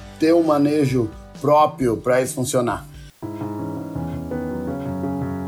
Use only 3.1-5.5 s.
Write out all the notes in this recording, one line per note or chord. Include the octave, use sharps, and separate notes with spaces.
G#2 E4
G#2
E3 C#4
G#2
E2 C#4
E2
D#3 B3
F#3
C#3 C#4
F#2
C#3
F#2